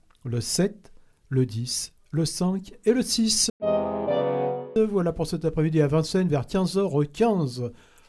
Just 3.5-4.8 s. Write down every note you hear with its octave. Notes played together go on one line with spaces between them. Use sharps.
E2 C3 E3 G#3 D#5
C#3 F#3 B3 D5